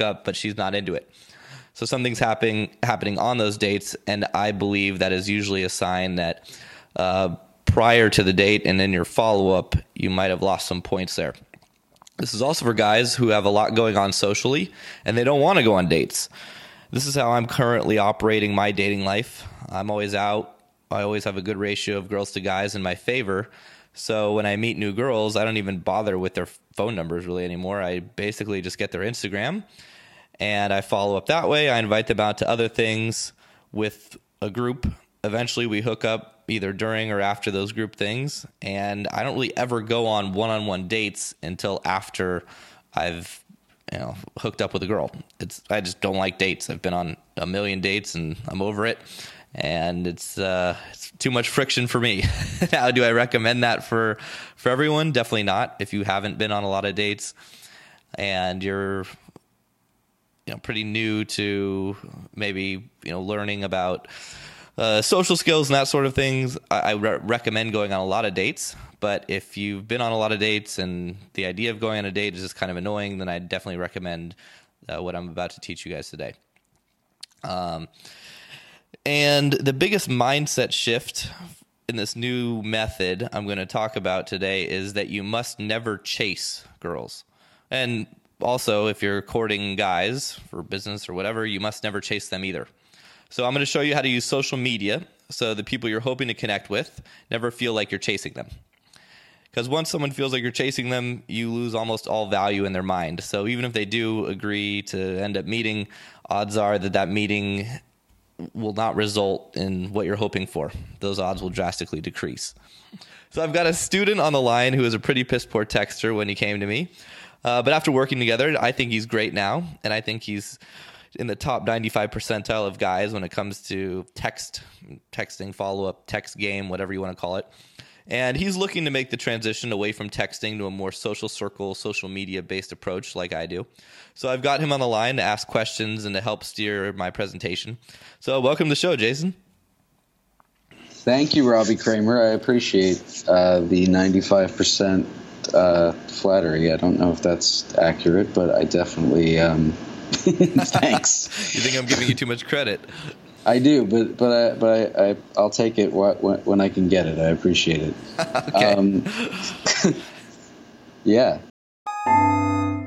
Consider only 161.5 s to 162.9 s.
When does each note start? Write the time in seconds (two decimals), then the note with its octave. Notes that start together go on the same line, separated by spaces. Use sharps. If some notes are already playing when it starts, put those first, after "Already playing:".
161.87 G#5 D#6
162.06 G2 C4 E5 A5 C7